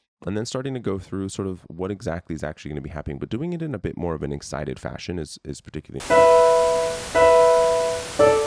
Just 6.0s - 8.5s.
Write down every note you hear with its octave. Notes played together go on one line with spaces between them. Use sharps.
B4 E5
B4 E5
A4 D5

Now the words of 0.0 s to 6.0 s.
And then starting to go through sort of what exactly is actually going to be happening, but doing it in a bit more of an excited fashion is, is particularly